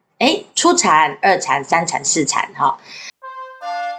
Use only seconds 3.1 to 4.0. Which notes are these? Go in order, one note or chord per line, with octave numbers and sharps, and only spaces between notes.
C5
D4 F5